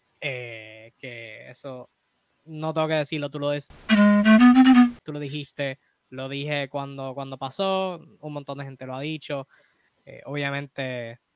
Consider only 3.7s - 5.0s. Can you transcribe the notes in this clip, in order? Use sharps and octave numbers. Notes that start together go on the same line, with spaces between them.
A3
G#3
A3
B3
C4
C4
B3